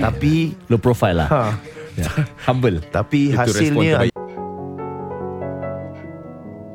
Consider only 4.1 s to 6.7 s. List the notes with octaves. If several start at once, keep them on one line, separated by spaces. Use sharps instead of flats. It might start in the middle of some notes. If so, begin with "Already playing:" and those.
F#3 G#4 B4
F#2 G#4
C#3 F#4
F#1 F#4 A4
F#3 G#4
B4
F#2 F#4 A4
C#3 C#5 E5
F#1 C#5 E5
D#4
E3
B3
G#2